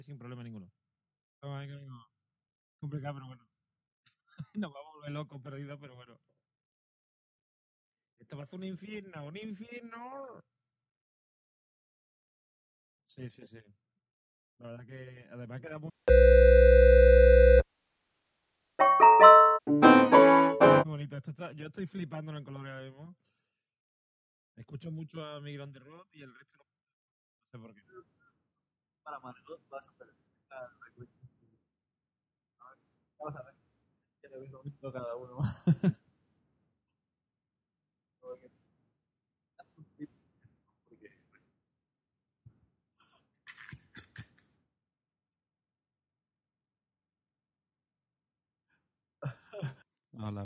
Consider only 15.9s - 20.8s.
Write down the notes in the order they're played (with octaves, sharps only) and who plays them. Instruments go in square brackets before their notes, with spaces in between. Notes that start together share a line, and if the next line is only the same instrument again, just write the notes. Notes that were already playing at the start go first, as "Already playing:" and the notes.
[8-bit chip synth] B1 B4 C5
[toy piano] C#5 E5 G5 C#6
A4 E5 A#5
A4 D#5 F5 C6 E6
[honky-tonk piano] D3
[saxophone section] A2 C4 [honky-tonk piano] B3 D#4
[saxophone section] E3 C#4 [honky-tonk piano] A4 C#5 B5
[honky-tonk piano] G1 G#4 D5 [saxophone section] E3 C4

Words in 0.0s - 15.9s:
sin problema ninguno. Venga. Complicado, pero bueno. Nos vamos a volver locos, perdidos, pero bueno. Esto parece un infierno, un infierno. Sí, sí, sí. La verdad que además queda muy